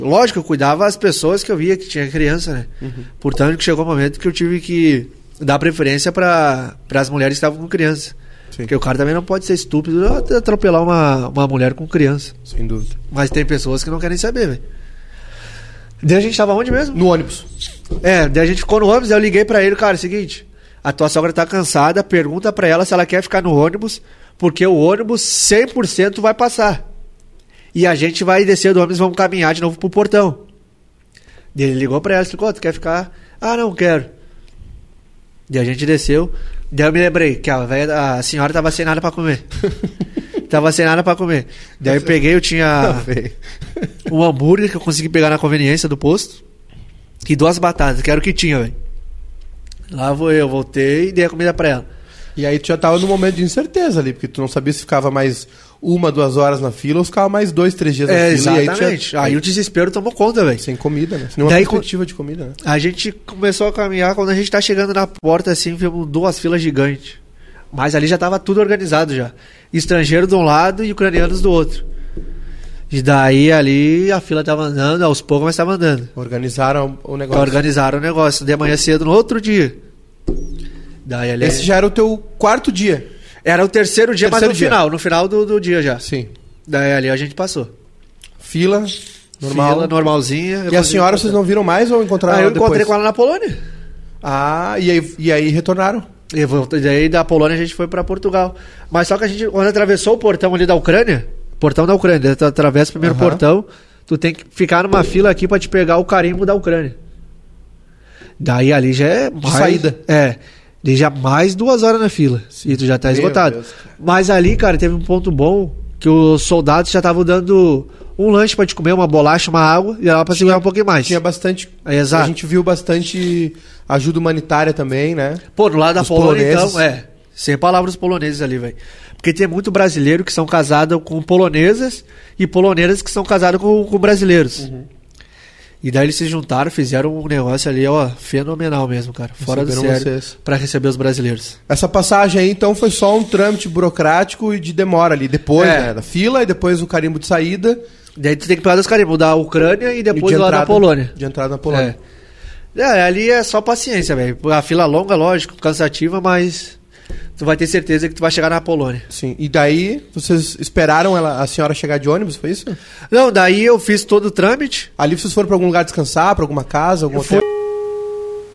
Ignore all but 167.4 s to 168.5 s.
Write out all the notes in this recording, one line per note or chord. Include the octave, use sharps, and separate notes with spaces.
G#4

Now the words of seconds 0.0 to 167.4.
Lógico, eu cuidava as pessoas que eu via que tinha criança, né? Uhum. Portanto, que chegou o momento que eu tive que dar preferência para as mulheres que estavam com criança. Sim. Porque o cara também não pode ser estúpido atropelar uma, uma mulher com criança. Sem dúvida. Mas tem pessoas que não querem saber, velho. Daí a gente tava onde mesmo? No ônibus. É, daí a gente ficou no ônibus, eu liguei pra ele, cara, é seguinte, a tua sogra tá cansada, pergunta pra ela se ela quer ficar no ônibus, porque o ônibus 100% vai passar. E a gente vai descer do ônibus, vamos caminhar de novo pro portão. Ele ligou pra ela, explicou, tu quer ficar? Ah, não quero. Daí a gente desceu, daí eu me lembrei que a, velha, a senhora tava sem nada pra comer. tava sem nada pra comer. Daí eu peguei, eu tinha Feio. um hambúrguer que eu consegui pegar na conveniência do posto e duas batatas, que era o que tinha, velho. Lá vou eu, voltei e dei a comida pra ela. E aí tu já tava num momento de incerteza ali, porque tu não sabia se ficava mais uma, duas horas na fila ou ficava mais dois, três dias na É, fila. aí exatamente. já- Aí o desespero tomou conta, velho. Sem comida, né? Sem nenhuma Daí, perspectiva de comida, né? A gente começou a caminhar, quando a gente tá chegando na porta, assim, vimos duas filas gigantes. Mas ali já tava tudo organizado já. Estrangeiro de um lado e ucranianos do outro. E daí ali a fila tava andando, aos poucos, mas tava andando. Organizaram o negócio. Organizaram o negócio. De manhã cedo, no outro dia. Daí ali. Esse já era o teu quarto dia. Era o terceiro dia, Terceiro mas no dia. final, no final do, do dia já. Sim. Daí ali a gente passou. Fila, normal. Fila normalzinha. E a senhora vocês não viram mais ou encontraram Aí eu depois? encontrei com ela na Polônia. Ah, e aí, e aí retornaram. E daí da Polônia a gente foi pra Portugal. Mas só que a gente, quando atravessou o portão ali da Ucrânia, portão da Ucrânia, tu atravessa o primeiro Aham. portão, tu tem que ficar numa fila aqui pra te pegar o carimbo da Ucrânia. Daí ali já é mais, saída. É. Daí já mais duas horas na fila. E tu já tá Meu esgotado. Deus. Mas ali, cara, teve um ponto bom que os soldados já estavam dando um lanche pra te comer, uma bolacha, uma água, e dava pra segurar um pouquinho mais. Tinha bastante. É, exato. A gente viu bastante ajuda humanitária também, né? Pô, do lado da Polônia, poloneses. então, é. Sem palavras poloneses ali, velho. Porque tem muito brasileiro que são casados com polonesas e polonesas que são casados com, com brasileiros. Uhum. E daí eles se juntaram, fizeram um negócio ali, ó, fenomenal mesmo, cara. Fora do sério. vocês. Pra receber os brasileiros. Essa passagem aí, então, foi só um trâmite burocrático e de demora ali. Depois, É. né? Da fila e depois o carimbo de saída. Daí tu tem que pegar dos carimbos da Ucrânia e e depois de lá da entrada- Polônia. De entrada na Polônia. É. É, ali é só paciência, velho. A fila longa, lógico, cansativa, mas tu vai ter certeza que tu vai chegar na Polônia. Sim. E daí, vocês esperaram ela, a senhora chegar de ônibus, foi isso? Não, daí eu fiz todo o trâmite. Ali vocês foram pra algum lugar descansar, pra alguma casa, algum Eu hotel?